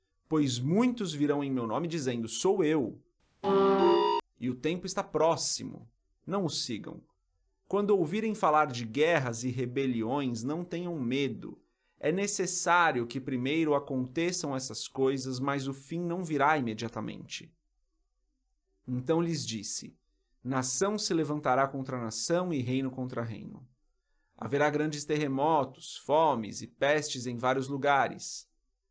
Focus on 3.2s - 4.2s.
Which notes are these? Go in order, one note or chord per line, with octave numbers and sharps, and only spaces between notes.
F2 G#2 G3 G4 G#5 B5
F4 G#4 A#5 B5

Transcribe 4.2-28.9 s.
e o tempo está próximo. Não os sigam. Quando ouvirem falar de guerras e rebeliões, não tenham medo. É necessário que primeiro aconteçam essas coisas, mas o fim não virá imediatamente. Então lhes disse: Nação se levantará contra nação e reino contra reino. Haverá grandes terremotos, fomes e pestes em vários lugares,